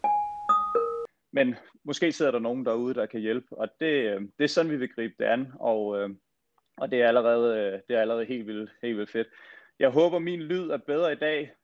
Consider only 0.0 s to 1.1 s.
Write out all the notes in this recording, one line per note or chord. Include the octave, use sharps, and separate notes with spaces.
G#5
D#6
A#4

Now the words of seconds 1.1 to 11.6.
men måske sidder der nogen derude, der kan hjælpe, og det, øh, det er sådan, vi vil gribe det an, og, øh, og det er allerede, øh, det er allerede helt, vildt, helt vildt fedt. Jeg håber, min lyd er bedre i dag.